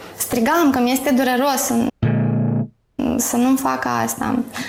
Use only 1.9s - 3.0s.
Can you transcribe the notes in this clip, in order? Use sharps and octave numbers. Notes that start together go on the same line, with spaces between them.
A#2 D3 G#3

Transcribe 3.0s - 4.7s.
să nu-mi facă asta.